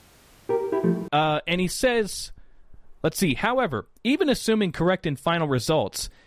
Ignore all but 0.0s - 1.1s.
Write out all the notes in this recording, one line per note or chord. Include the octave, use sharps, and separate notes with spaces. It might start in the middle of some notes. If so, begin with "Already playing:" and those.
G4 A#4
E4 G4
F3 A3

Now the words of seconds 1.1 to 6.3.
Uh, and he says, let's see. However, even assuming correct and final results,